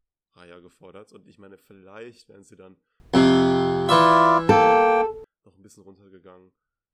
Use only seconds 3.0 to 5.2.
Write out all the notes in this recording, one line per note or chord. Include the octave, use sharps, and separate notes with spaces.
F2 C3
E3 E4 F4 D5 E5
A#3 A4 G5